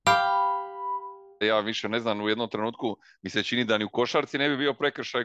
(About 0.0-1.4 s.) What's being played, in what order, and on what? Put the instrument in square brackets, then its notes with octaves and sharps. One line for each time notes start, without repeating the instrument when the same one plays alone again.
[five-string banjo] G4 [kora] F5 [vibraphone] B5